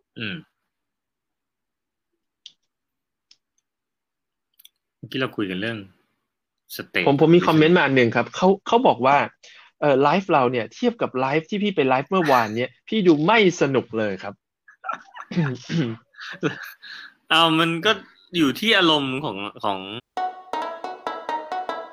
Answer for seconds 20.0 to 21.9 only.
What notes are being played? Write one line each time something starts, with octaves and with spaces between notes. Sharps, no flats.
F#4
D#4
E4
F#4
E4
D#4
F#4
E4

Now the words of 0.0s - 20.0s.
อืมเมื่อกี้เราคุยกันเรื่องสเตผมผมมีคอมเมนต์มาอันหนึ่งครับเขาเขาบอกว่าเออไลฟ์เราเนี่ย เทียบกับไลฟ์ที่พี่ไปไลฟ์เมื่อวานเนี่ย พี่ดูไม่สนุกเลยครับเอามันก็อยู่ที่อารมณ์ของของ